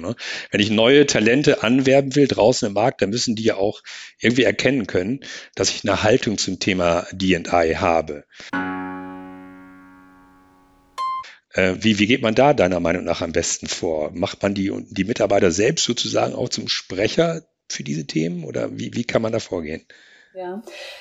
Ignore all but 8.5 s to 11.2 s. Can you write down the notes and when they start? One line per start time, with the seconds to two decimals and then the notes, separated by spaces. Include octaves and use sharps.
8.53 F#2 F#3 F#6
10.98 C6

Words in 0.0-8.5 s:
Ne? Wenn ich neue Talente anwerben will draußen im Markt, dann müssen die ja auch irgendwie erkennen können, dass ich eine Haltung zum Thema DI habe.